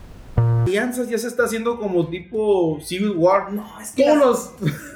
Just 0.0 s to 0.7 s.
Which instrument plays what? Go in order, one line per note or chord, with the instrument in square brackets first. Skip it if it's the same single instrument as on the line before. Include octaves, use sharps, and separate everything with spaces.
[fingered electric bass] A#2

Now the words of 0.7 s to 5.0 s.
alianzas ya se está haciendo como tipo Civil War. No, es que Todos las- los